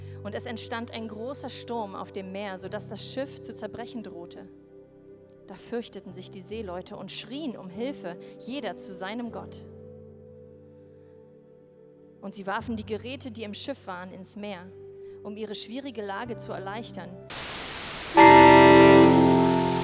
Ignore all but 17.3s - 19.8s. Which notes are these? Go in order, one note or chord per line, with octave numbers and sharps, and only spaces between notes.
F2 C3 G3 E4 A5 A#5 C7